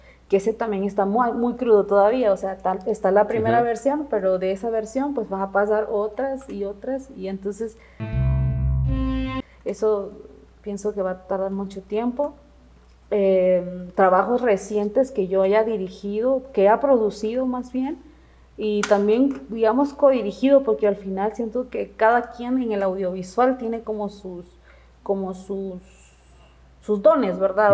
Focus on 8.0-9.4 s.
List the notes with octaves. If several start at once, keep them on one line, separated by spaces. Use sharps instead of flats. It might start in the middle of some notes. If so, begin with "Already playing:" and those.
Already playing: A2 A3
C2
C2
A1 C4